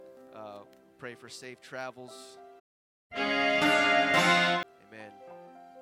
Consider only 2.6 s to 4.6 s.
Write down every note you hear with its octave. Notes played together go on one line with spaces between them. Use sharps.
G#3 C#4 G#4 D#5 F5
D4
F3 C4 F4 F#5 A5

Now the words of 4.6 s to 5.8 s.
Amen.